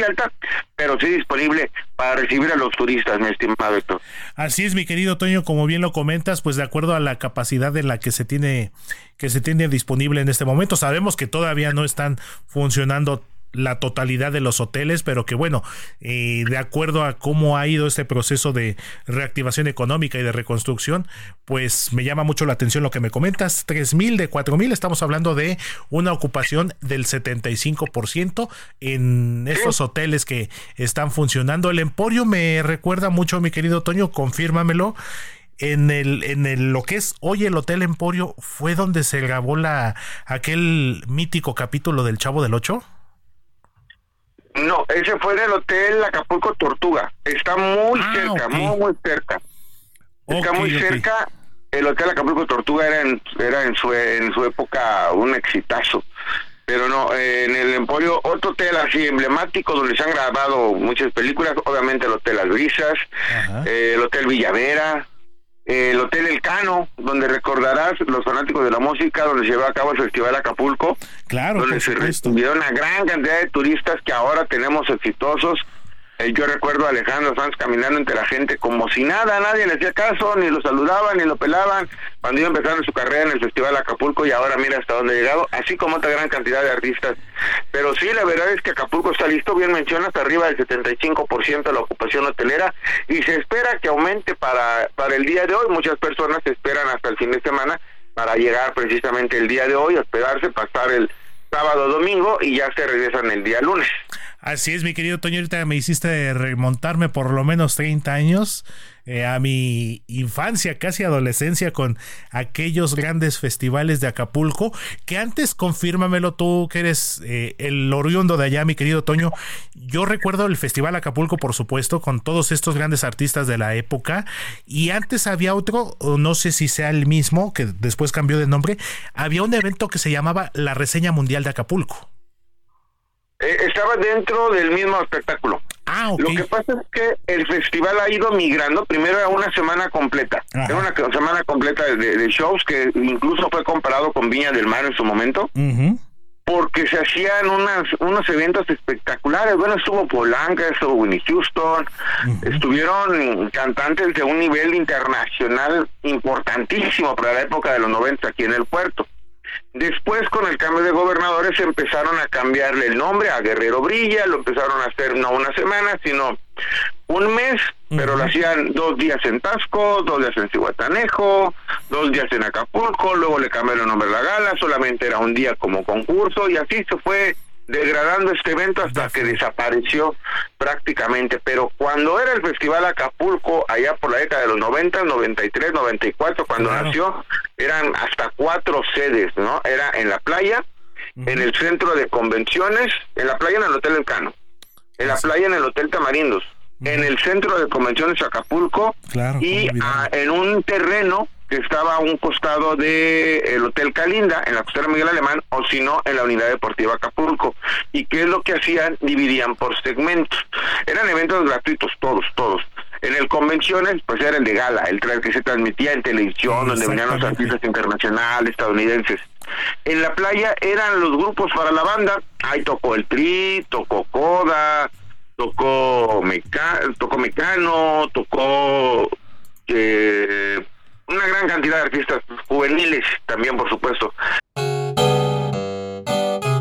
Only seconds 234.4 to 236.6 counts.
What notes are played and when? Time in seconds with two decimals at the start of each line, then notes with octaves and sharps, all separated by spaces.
234.57 C#3 F#4
234.97 C#2 G3 B3 G#4 G5 A5
235.53 G2
236.07 G3 B3 D4
236.42 C3 G#4